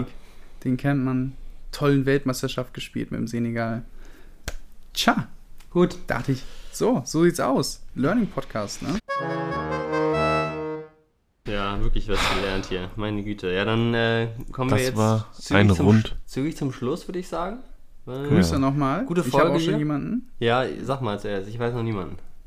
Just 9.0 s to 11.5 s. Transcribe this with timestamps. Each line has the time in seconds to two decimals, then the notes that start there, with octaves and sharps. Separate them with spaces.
9.09 C#5
9.19 C#3 E3
9.29 C#5
9.50 D#2 C#5
9.71 C5
9.81 D#3
9.92 C5
10.13 D#2 E5
10.44 D#3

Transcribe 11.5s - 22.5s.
Ja, wirklich was gelernt hier. Meine Güte. Ja, dann äh, kommen das wir jetzt war ein zum, Rund. zügig zum Schluss, würde ich sagen. Grüße ja. nochmal. Gute Folge. Ich auch schon jemanden. Ja, sag mal zuerst. Ich weiß noch niemanden.